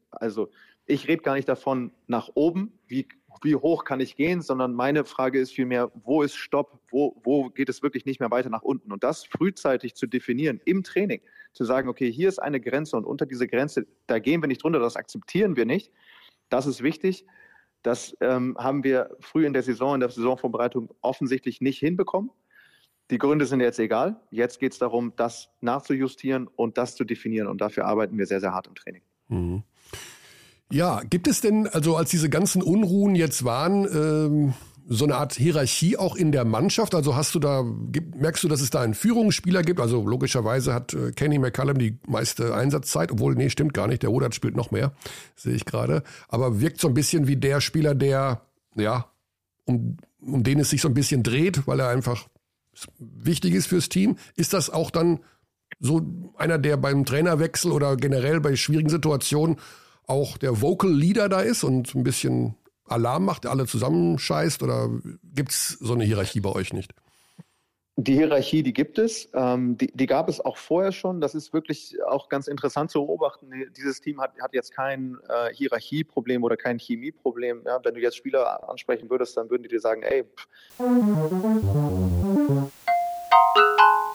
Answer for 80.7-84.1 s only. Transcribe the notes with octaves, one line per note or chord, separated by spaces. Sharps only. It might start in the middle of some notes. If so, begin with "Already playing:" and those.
B3
G#3
D#3
F#3
A3
G2
D3
F#2
F2
G3
D4
C#3
F5
F5 F#5 A#5 C6 D#6
G#4 D#6 E6 F#6 E7
G#5 A5 B5 C6 F#6